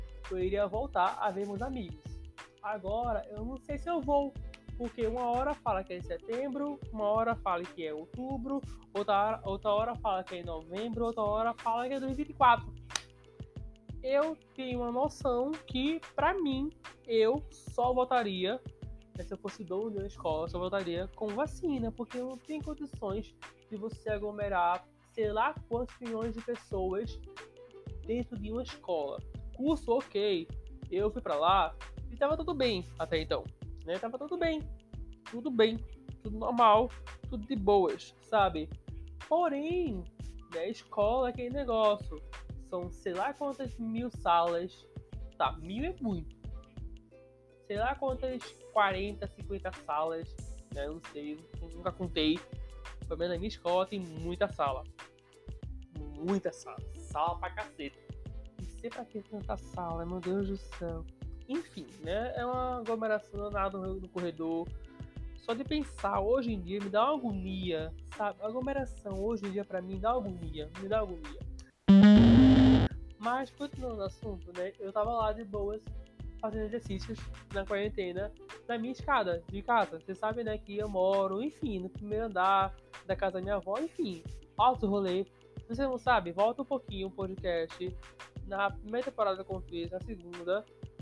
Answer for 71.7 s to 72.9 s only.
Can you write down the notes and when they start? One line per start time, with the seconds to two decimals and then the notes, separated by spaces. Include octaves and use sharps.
71.89 G3
72.03 G#3
72.16 A#1 G#2 A#3
72.37 C4
72.56 C4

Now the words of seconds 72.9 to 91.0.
Mas, continuando no assunto, né? Eu tava lá de boas, fazendo exercícios na quarentena, na minha escada de casa. Você sabe, né, que eu moro, enfim, no primeiro andar da casa da minha avó, enfim, alto rolê. Se você não sabe, volta um pouquinho o podcast na primeira temporada com o na segunda,